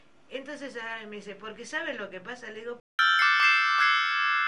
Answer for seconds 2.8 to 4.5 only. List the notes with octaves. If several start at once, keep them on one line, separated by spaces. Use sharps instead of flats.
E6 F6 G6 A6 D7 F#7
D6 F#6 A6 C7 C#7
D6 G6 C7 E7
E6 F#6 G#6 C7 C#7